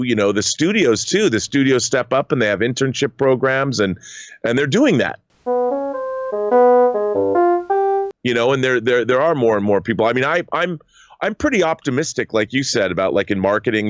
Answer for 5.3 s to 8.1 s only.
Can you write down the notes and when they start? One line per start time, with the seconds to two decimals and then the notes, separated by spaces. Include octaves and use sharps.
5.47 B3
5.71 C#4
5.94 C5
6.32 G#3
6.51 B3
6.94 G#3
7.15 G2
7.35 F4
7.70 G4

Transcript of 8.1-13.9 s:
You know, and there there there are more and more people. I mean, I I'm I'm pretty optimistic, like you said, about like in marketing.